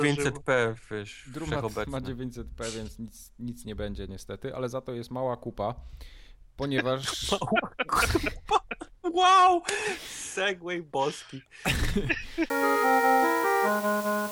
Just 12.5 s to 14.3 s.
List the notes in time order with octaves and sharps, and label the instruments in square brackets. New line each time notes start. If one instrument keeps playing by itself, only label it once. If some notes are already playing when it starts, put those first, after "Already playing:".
Already playing: [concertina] C#4 A#4
G#4
C4
C4
E4
G4
G#3
G#3
G#3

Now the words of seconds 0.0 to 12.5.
900p, wiesz, drumat ma 900p, więc nic, nic nie będzie niestety, ale za to jest mała kupa, ponieważ Wow! Segway boski.